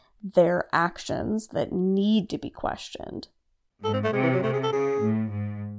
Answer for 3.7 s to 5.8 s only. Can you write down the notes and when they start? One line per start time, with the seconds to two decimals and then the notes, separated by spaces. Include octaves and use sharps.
3.84 G#2 A4
3.93 C4
4.04 A3
4.13 C3 G#3
4.23 E3
4.34 F#3
4.43 C3 A3
4.53 G#4
4.63 A4
4.72 C#3 G#4
5.02 A2
5.32 G#2